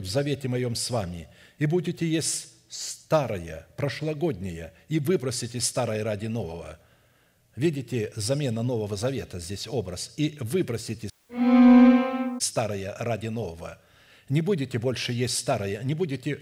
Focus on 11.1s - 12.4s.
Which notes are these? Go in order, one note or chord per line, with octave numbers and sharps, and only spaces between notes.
B3 C4